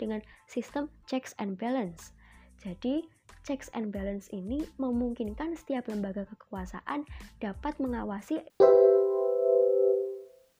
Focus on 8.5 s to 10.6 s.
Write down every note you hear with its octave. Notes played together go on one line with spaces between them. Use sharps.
G4 B4 C5 E5